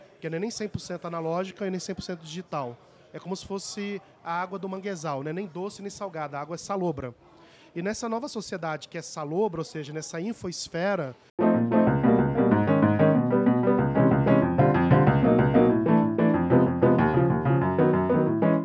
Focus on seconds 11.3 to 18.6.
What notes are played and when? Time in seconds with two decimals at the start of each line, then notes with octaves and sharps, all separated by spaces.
11.39 F3 A3 C4 D#4
11.54 A#2
11.71 F3 A3 C4 D#4
11.87 C#2
12.04 B2 G3 A#3
12.18 C#2
12.35 B2 G3 A#3
12.51 G#2
12.67 D#3 G#3 C#4
12.82 G#2
12.99 D#3 G#3 C#4
13.15 B2
13.30 G3 B3
13.46 B2
13.63 G3 B3
13.78 C#2
13.95 C3 E3 G#3 C#4
14.11 C#2
14.26 C3 E3 G#3 C#4
14.42 F2
14.58 D3 G3 C4 F4
14.74 F2
14.91 D3 G3 C4 F4
15.07 C#2
15.23 B2 F#3 A#3 D#4
15.38 C#2
15.54 B2 F#3 A#3 D#4
15.70 A2
15.86 E3 A3 D4
16.02 A2
16.18 E3 A3 D4
16.34 F2
16.50 C3 F3 G#3 B3
16.66 F2
16.82 C3 F3 G#3 B3
16.99 D#2
17.13 C#3 F3
17.30 D#2
17.45 C#3 F3
17.61 F#2
17.78 D#3 F#3 B3
17.93 F#2
18.10 D#3 F#3 B3
18.26 A2
18.42 E3 G#3 C#4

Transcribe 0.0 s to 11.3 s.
que não é nem 100% analógica e nem 100% digital. É como se fosse a água do manguezal, não é nem doce nem salgada, a água é salobra. E nessa nova sociedade que é salobra, ou seja, nessa infosfera,